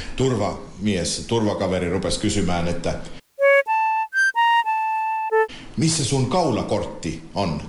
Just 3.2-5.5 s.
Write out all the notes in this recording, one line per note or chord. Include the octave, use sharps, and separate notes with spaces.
C#5
A5
G6
A#5
A5
A4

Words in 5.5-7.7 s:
missä sun kaulakortti on?